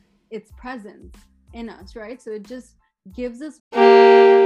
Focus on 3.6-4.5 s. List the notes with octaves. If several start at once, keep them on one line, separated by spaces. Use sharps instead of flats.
A#3 G4